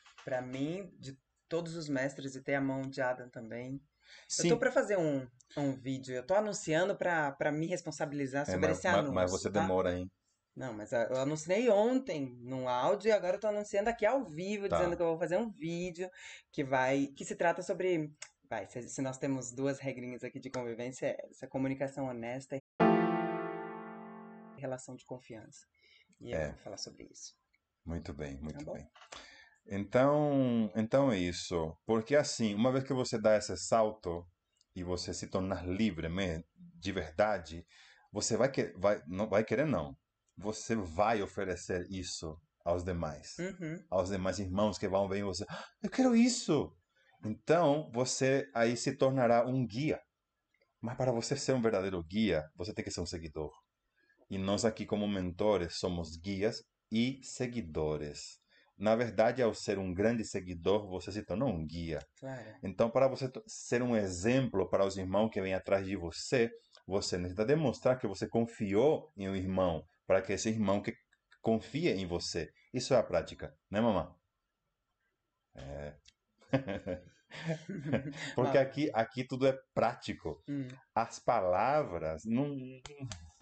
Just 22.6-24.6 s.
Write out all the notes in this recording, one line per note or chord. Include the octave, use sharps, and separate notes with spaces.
E3 F3 A3 F4 G4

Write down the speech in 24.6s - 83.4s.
relação de confiança. E eu É. vou falar sobre isso. Muito bem, muito Tá bem. Então, então é isso. Porque assim, uma vez que você dá esse salto e você se tornar livre me- de verdade, você vai, que, vai, não vai querer não. Você vai oferecer isso aos demais, Uhum. aos demais irmãos que vão ver você. "Ah, Eu quero isso. Então, você aí se tornará um guia. Mas para você ser um verdadeiro guia, você tem que ser um seguidor. E nós aqui como mentores somos guias e seguidores. Na verdade, ao ser um grande seguidor, você se torna um guia. Claro. Então, para você ser um exemplo para os irmãos que vêm atrás de você, você necessita demonstrar que você confiou em um irmão, para que esse irmão que confie em você. Isso é a prática, né, mamãe? É. Porque aqui, aqui tudo é prático. Hum. As palavras não,